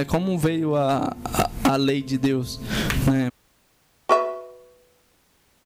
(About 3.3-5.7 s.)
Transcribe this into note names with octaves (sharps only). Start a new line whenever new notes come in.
F#4 B4 E5